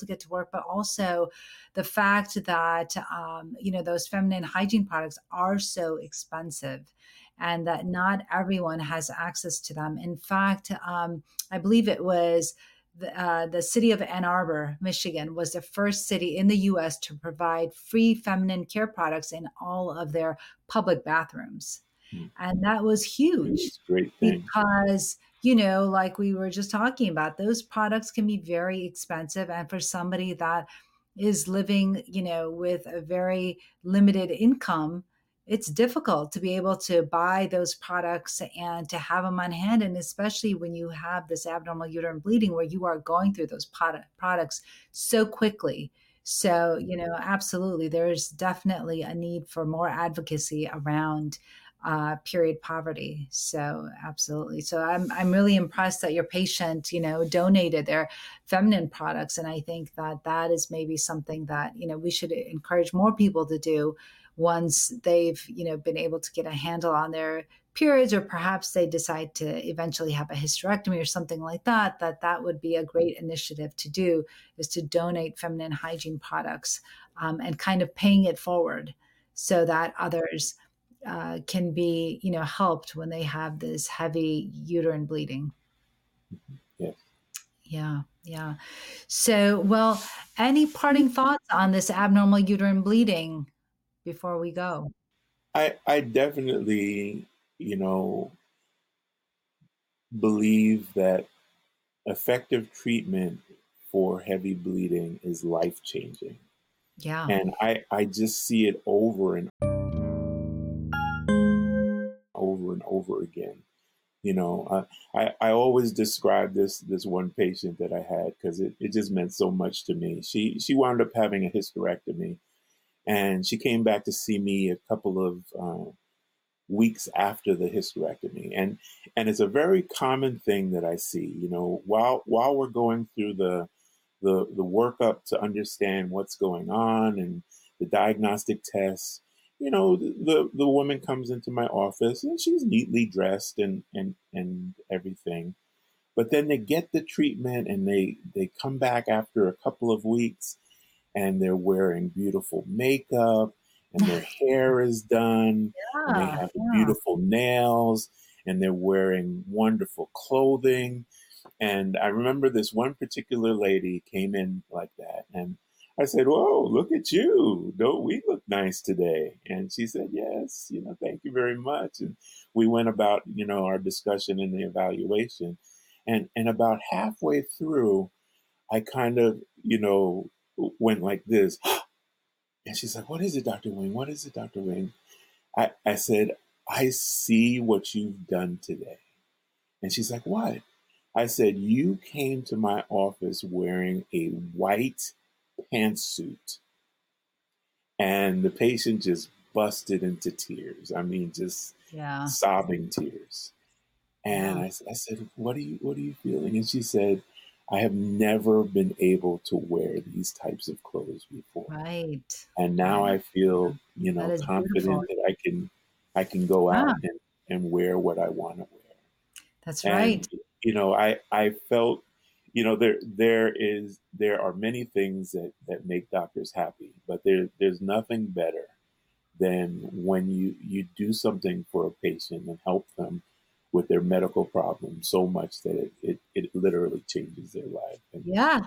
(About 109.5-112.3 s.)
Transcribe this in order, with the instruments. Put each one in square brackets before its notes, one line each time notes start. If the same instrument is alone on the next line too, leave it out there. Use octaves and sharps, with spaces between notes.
[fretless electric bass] C2 G2 [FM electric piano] D5
[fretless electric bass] D#2 G#2
[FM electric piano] G#5 F6
G#3 C5 G6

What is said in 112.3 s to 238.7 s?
over and over again. You know, uh, I, I always describe this this one patient that I had because it, it just meant so much to me. She she wound up having a hysterectomy, and she came back to see me a couple of uh, weeks after the hysterectomy, and and it's a very common thing that I see. You know, while while we're going through the the the workup to understand what's going on and the diagnostic tests, you know, the the woman comes into my office and she's neatly dressed and and and everything. But then they get the treatment and they they come back after a couple of weeks and they're wearing beautiful makeup and their hair is done yeah, and they have yeah. beautiful nails and they're wearing wonderful clothing. And I remember this one particular lady came in like that and I said, Whoa, look at you. Don't we look nice today? And she said, Yes, you know, thank you very much. And we went about, you know, our discussion and the evaluation. And and about halfway through, I kind of, you know, went like this. And she's like, What is it, Dr. Wing? What is it, Dr. Wing? I, I said, I see what you've done today. And she's like, What? I said, You came to my office wearing a white pantsuit. And the patient just busted into tears. I mean, just yeah. sobbing tears. And. I, I said, "What are you? What are you feeling?" And she said, "I have never been able to wear these types of clothes before. Right. And now. I feel, you know, confident beautiful. that I can, I can go out and, and wear what I want to wear. That's and, right. You know, I I felt you know there there is there are many things that that make doctors happy but there there's nothing better than when you you do something for a patient and help them with their medical problem so much that it, it, it literally changes their life. And yeah,